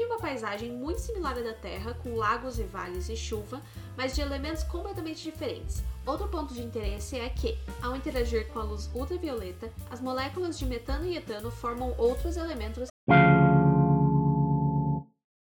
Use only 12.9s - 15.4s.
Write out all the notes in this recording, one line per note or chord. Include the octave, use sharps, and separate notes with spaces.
D2 C#3 F3 F5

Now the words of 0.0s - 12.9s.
uma paisagem muito similar à da Terra, com lagos e vales e chuva, mas de elementos completamente diferentes. Outro ponto de interesse é que, ao interagir com a luz ultravioleta, as moléculas de metano e etano formam outros elementos